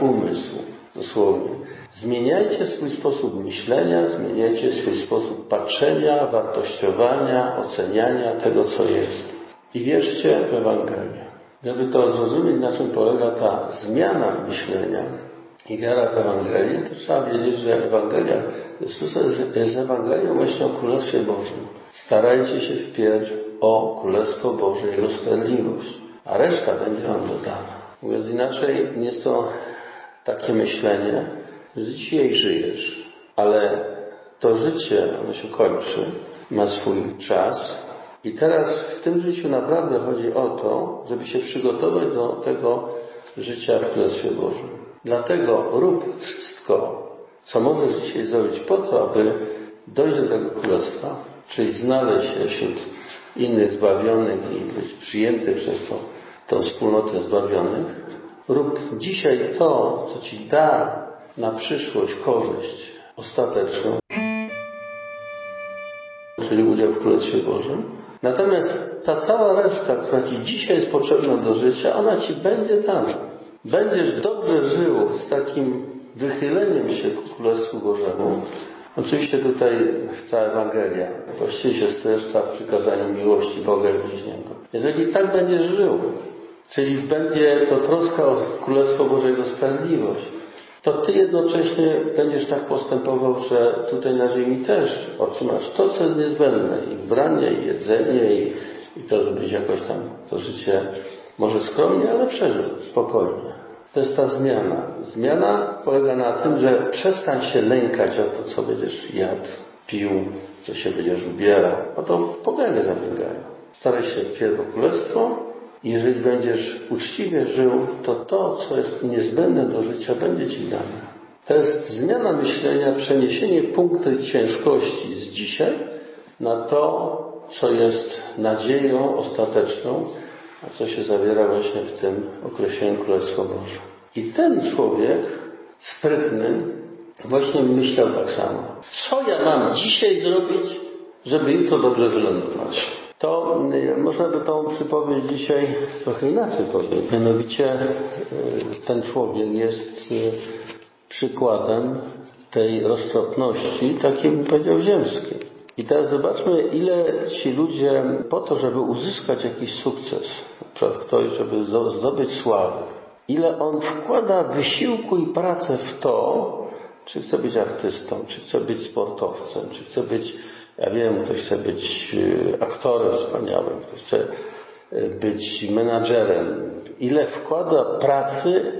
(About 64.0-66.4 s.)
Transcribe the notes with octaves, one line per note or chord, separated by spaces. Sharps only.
A3
D5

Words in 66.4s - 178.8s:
czyli udział w Królestwie Bożym. Natomiast ta cała reszta, która Ci dzisiaj jest potrzebna do życia, ona Ci będzie dana. Będziesz dobrze żył z takim wychyleniem się ku Królestwu Bożemu. Oczywiście tutaj cała Ewangelia właściwie się streszcza w przykazaniu miłości Boga i bliźniego. Jeżeli tak będziesz żył, czyli będzie to troska o Królestwo Boże i Jego sprawiedliwość, to Ty jednocześnie będziesz tak postępował, że tutaj na ziemi też otrzymasz to, co jest niezbędne. I branie, i jedzenie, i, i to, żebyś jakoś tam to życie może skromnie, ale przeżył spokojnie. To jest ta zmiana. Zmiana polega na tym, że przestań się lękać o to, co będziesz jadł, pił, co się będziesz ubierał. O to pogany zabiegają. Staraj się wpierw o królestwo, jeżeli będziesz uczciwie żył, to to, co jest niezbędne do życia, będzie Ci dane. To jest zmiana myślenia, przeniesienie punktu ciężkości z dzisiaj na to, co jest nadzieją ostateczną, a co się zawiera właśnie w tym określeniu Królestwo Boże. I ten człowiek sprytny właśnie myślał tak samo. Co ja mam dzisiaj zrobić, żeby jutro dobrze wylądować? To y, można by tą przypowieść dzisiaj trochę inaczej powiedzieć. Mianowicie y, ten człowiek jest y, przykładem tej roztropności, takiej bym powiedział ziemskiej. I teraz zobaczmy, ile ci ludzie po to, żeby uzyskać jakiś sukces, ktoś, żeby zdobyć sławę, ile on wkłada wysiłku i pracę w to, czy chce być artystą, czy chce być sportowcem, czy chce być, ja wiem, ktoś chce być e, aktorem wspaniałym, ktoś chce e, być menadżerem. Ile wkłada pracy,